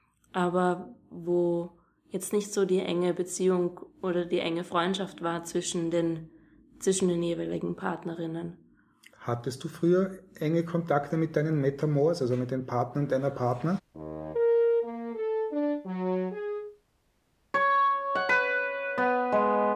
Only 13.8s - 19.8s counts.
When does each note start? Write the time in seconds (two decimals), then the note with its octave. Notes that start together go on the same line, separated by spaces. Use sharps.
13.94 D#2
14.35 A#4
14.82 A#3
15.14 A4
15.51 D4
15.85 F#3
16.32 G#4
17.54 C#5
18.15 F#5
18.29 B4
18.98 B3
19.32 G#3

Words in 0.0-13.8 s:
aber wo jetzt nicht so die enge Beziehung oder die enge Freundschaft war zwischen den, zwischen den jeweiligen Partnerinnen. Hattest du früher enge Kontakte mit deinen Metamors, also mit den Partnern deiner Partner?